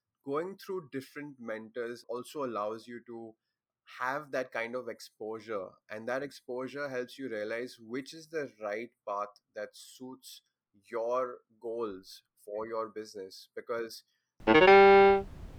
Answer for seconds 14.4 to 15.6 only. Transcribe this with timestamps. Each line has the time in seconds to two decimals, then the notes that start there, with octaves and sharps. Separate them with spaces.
14.47 A2
14.54 D#3
14.60 F#3
14.67 G3